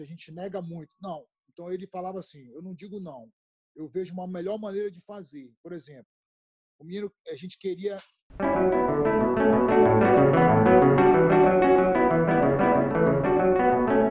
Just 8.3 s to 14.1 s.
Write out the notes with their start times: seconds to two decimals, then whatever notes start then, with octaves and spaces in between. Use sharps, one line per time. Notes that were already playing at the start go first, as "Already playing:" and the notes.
8.40 G3 C#4 E4
8.56 F#3
8.72 B3 E4
8.88 D3
9.05 A3 E4
9.21 B2
9.37 A3 C#4
9.53 B2
9.68 A3 D4 F#4
9.86 A2
10.01 G3 B3 F#4
10.17 C#3
10.33 E3 B3
10.49 A2
10.66 F#3 B3
10.82 C#3
10.98 G3 D4 F#4
11.14 E3
11.30 G3 D4 F#4
11.46 F#3
11.62 C#4 F#4
11.78 F#3
11.95 B3 E4
12.11 E3
12.27 G3 B3 E4
12.43 C#3
12.59 G3 B3 E4
12.75 C#3
12.91 E3 A3
13.07 C#3
13.24 G3 D4 F#4
13.39 F#3
13.56 B3 F#4
13.72 B2
13.87 A3 C#4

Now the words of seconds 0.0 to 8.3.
a gente nega muito. Não. Então, ele falava assim: eu não digo não, eu vejo uma melhor maneira de fazer. Por exemplo, o menino, a gente queria